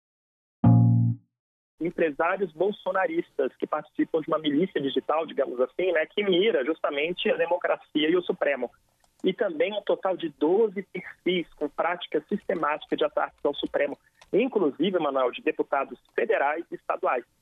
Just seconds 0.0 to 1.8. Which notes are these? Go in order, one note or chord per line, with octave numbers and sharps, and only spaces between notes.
A#2 F3 A#3 C#4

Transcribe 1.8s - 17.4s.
Empresários bolsonaristas que participam de uma milícia digital, digamos assim, né, que mira justamente a democracia e o Supremo. E também um total de 12 perfis com prática sistemática de ataques ao Supremo, inclusive, Manuel, de deputados federais e estaduais.